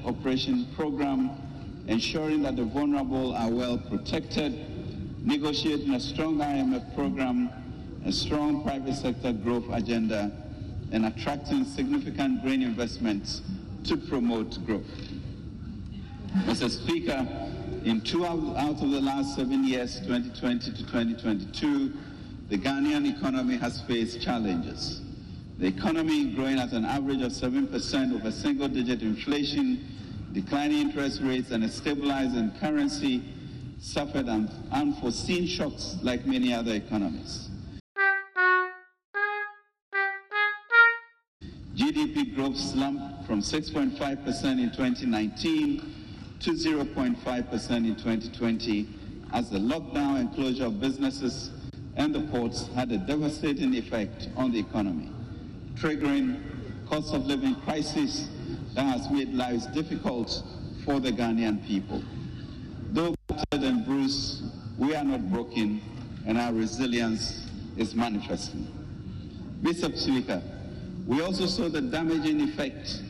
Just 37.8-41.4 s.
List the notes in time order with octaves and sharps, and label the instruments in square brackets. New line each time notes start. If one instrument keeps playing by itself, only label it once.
[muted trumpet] G4
F#4
G#4
G4
G#4
A#4